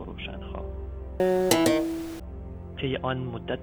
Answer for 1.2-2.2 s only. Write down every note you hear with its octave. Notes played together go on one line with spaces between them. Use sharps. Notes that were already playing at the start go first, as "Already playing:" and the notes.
Already playing: F#3
E3
D#3